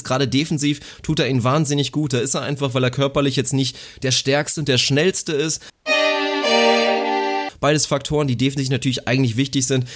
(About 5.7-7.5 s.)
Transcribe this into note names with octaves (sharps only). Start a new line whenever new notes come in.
D4 G4 D#5
A#3 D#4 G4 D5
D4 G4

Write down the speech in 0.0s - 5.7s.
Gerade defensiv tut er ihn wahnsinnig gut. Da ist er einfach, weil er körperlich jetzt nicht der stärkste und der schnellste ist.